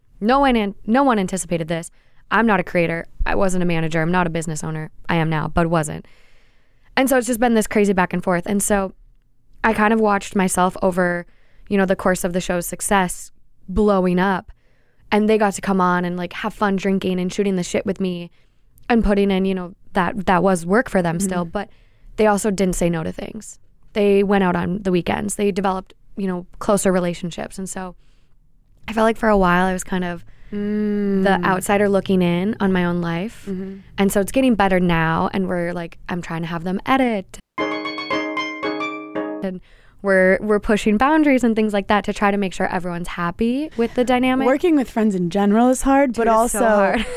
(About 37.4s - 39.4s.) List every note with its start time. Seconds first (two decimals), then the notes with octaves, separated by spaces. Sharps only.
37.58 D#4 G#4 C#5 C6
37.71 C#6
37.85 C#6
37.98 C#6
38.11 D#4 G#4 C#5 C6
38.37 C6
38.63 D#4 G#4 C#5 C#6
38.80 D6
39.15 D#4 G#4 C#5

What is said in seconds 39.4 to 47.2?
and we're we're pushing boundaries and things like that to try to make sure everyone's happy with the dynamic. working with friends in general is hard but Dude, it's also so hard.